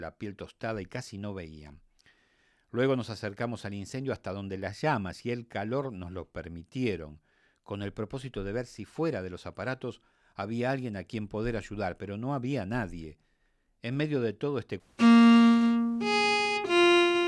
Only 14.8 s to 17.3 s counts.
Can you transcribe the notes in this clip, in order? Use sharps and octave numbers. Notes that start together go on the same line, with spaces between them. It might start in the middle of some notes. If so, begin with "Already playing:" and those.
A#3
G#4
F4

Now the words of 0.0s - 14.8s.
la piel tostada y casi no veían. Luego nos acercamos al incendio hasta donde las llamas y el calor nos lo permitieron, con el propósito de ver si fuera de los aparatos había alguien a quien poder ayudar, pero no había nadie. En medio de todo este